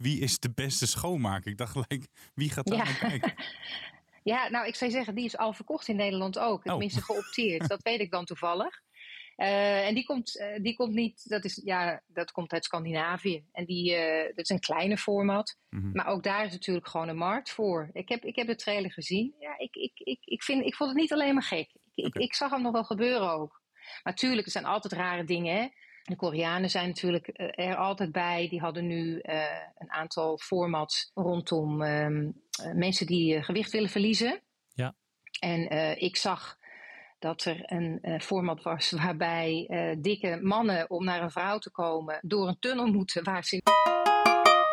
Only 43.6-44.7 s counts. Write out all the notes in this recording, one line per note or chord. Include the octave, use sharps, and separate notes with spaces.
D#5 B5
F4
G#4
F4 D6
D#5 D6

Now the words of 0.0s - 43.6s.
Wie is de beste schoonmaker? Ik dacht gelijk, wie gaat daar ja. naar kijken? Ja, nou, ik zou zeggen, die is al verkocht in Nederland ook. Tenminste, oh. geopteerd. dat weet ik dan toevallig. Uh, en die komt, uh, die komt niet, dat, is, ja, dat komt uit Scandinavië. En die, uh, dat is een kleine format. Mm -hmm. Maar ook daar is natuurlijk gewoon een markt voor. Ik heb, ik heb de trailer gezien. Ja, ik, ik, ik, ik, vind, ik vond het niet alleen maar gek. Ik, okay. ik, ik zag hem nog wel gebeuren ook. Maar tuurlijk, er zijn altijd rare dingen. Hè? De Koreanen zijn natuurlijk er altijd bij. Die hadden nu een aantal formats rondom um, mensen die gewicht willen verliezen. Ja. En ik zag dat er een uh, format was waarbij dikke mannen om naar een vrouw te komen door een tunnel moeten waar ze in